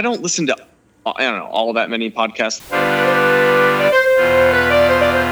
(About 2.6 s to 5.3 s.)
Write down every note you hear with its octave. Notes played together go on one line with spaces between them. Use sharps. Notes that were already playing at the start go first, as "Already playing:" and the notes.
D3 G3 B3 D4 F4 C5
B4
B4
C5
B4
D5
C5
C5
E2 B2 B3 F4
B4
D5
C5
D5
C5